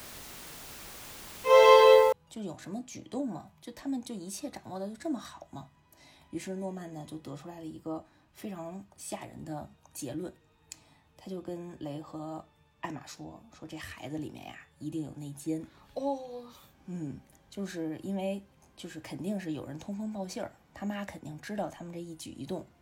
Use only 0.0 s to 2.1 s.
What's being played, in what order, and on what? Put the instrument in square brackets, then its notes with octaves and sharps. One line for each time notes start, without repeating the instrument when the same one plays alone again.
[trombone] A4 [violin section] C5 E5